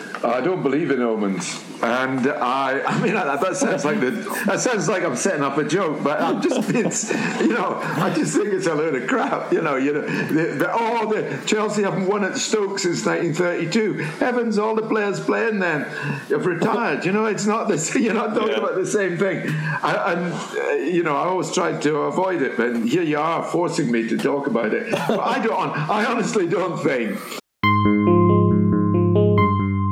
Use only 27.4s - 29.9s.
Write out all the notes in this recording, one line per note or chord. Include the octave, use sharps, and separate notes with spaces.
G#2 C6
G#2
F3
G#3
G#2
G#2
F3
G#3
G2 C6
G2